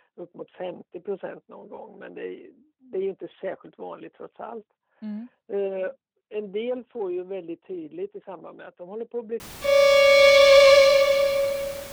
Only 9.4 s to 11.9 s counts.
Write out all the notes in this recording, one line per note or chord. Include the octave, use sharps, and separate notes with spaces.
C#5 D5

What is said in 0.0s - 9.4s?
upp mot 50 procent någon gång. Men det är, det är inte särskilt vanligt trots allt. Mm. Uh, en del får ju väldigt tydligt i samband med att de håller på att bli